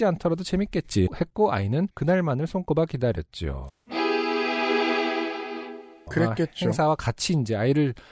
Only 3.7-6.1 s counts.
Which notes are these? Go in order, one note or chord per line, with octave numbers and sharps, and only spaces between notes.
B3 E4 G4 G#4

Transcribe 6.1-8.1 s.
그랬겠죠. 아, 행사와 같이 이제 아이를